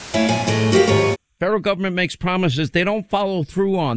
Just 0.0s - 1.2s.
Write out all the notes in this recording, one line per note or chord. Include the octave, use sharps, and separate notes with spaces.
A3 E4 C#5 E5 F5 G#5
F2 A#2 G#5
A2 E3 A3 G#4 A#4 D#5
F#4 G4 A#4 D#5 F5
D#2 G#2 F4 C#5 A#5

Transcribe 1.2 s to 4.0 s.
federal government makes promises they don't follow through on.